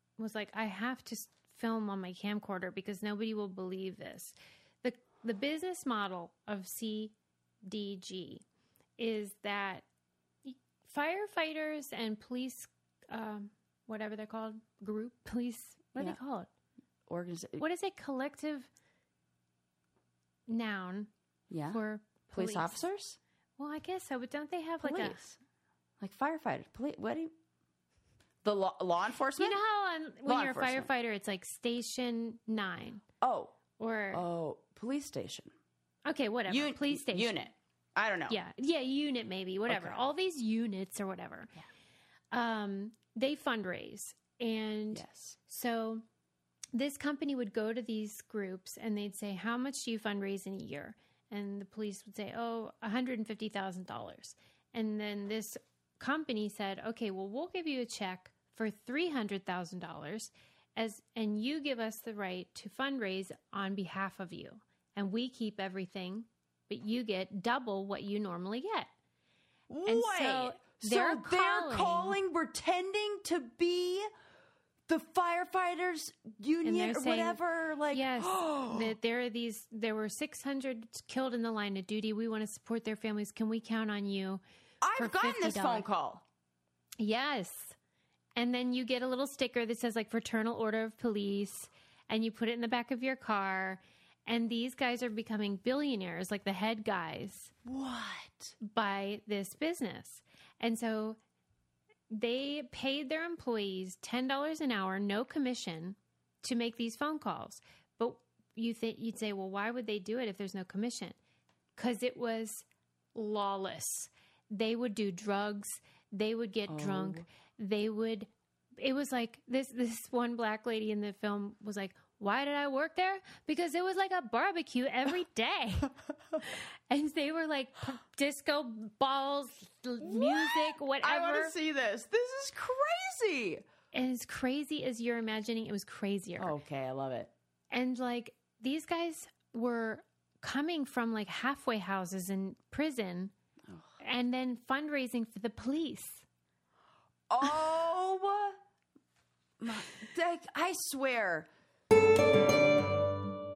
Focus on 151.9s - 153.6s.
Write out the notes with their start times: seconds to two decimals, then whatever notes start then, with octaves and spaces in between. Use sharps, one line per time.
151.91 G2 A4
152.19 D5
152.33 D3 G3
152.49 D5
152.78 G2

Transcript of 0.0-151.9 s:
was like I have to film on my camcorder because nobody will believe this. The the business model of CDG is that firefighters and police um, whatever they're called group police what are Yeah. they called Organiz- what is a collective noun yeah. for police, officers, well i guess so but don't they have like a police, like firefighters, police. What do you? The law, law enforcement. you know how on, when Law you're a enforcement. firefighter it's like station nine oh, or oh, police station. okay whatever Un- police station unit. I don't know. yeah yeah unit maybe whatever Okay. all these units or whatever um they fundraise and Yes. So this company would go to these groups and they'd say, How much do you fundraise in a year? And the police would say, Oh, $150,000. And then this company said, Okay, well, we'll give you a check for $300,000 as and you give us the right to fundraise on behalf of you. And we keep everything, but you get double what you normally get. Wait. so So they're they're, calling- calling, pretending to be the firefighters union or saying- whatever. Like, Yes, that there are these. There were 600 killed in the line of duty. We want to support their families. Can we count on you? I've gotten this $50? phone call. Yes, and then you get a little sticker that says like Fraternal Order of Police, and you put it in the back of your car. And these guys are becoming billionaires, like the head guys, What? by this business. And so they paid their employees $10 an hour, no commission, to make these phone calls. But you think you'd say, well, why would they do it if there's no commission? Because it was lawless. They would do drugs. They would get oh. drunk. They would. It was like this. This one black lady in the film was like, "Why did I work there? Because it was like a barbecue every day." and they were like disco balls, l- music, whatever. I want to see this. This is crazy. and as crazy as you're imagining, it was crazier. Okay, I love it. And like these guys were coming from like halfway houses in prison and then fundraising for the police. Oh, my, I swear,